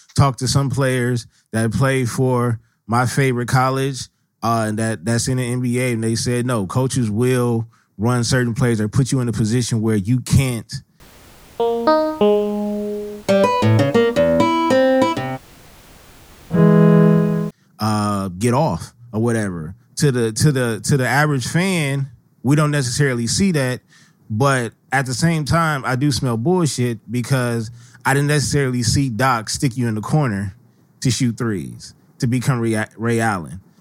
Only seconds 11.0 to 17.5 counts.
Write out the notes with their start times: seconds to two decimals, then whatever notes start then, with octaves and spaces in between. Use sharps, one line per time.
11.60 A#3
11.87 D#4
12.21 G#3
13.29 G3
13.44 B4
13.62 A2
13.79 C#3
13.94 A#3
14.16 E2
14.40 E4
14.70 C4
15.02 E4
15.17 C3
16.51 E3 G#3